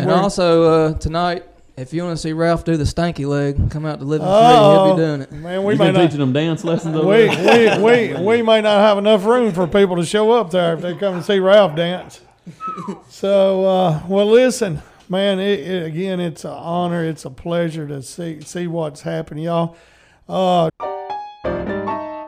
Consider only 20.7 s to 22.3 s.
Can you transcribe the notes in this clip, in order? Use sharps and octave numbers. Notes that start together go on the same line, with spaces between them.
G4 D5 F#5 A#5 D6
G#5
D1 C2 F3 D#4 D5
G#2 G3 G#3 D#4 D5 A6
D#4 D#5 E5 A5 C#6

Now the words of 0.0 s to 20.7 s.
And We're, also, uh, tonight, if you want to see Ralph do the stanky leg, come out to Living Oh, Free. He'll be doing it. Man, we you may been not. teaching them dance lessons over We, there? we, we, we may not have enough room for people to show up there if they come and see Ralph dance. So, uh, well, listen, man. It, it, again, it's an honor. It's a pleasure to see see what's happening, y'all. Uh,